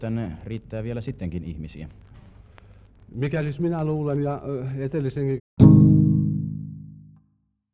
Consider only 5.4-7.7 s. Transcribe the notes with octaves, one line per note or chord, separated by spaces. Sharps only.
C2 G#2 C3 D#3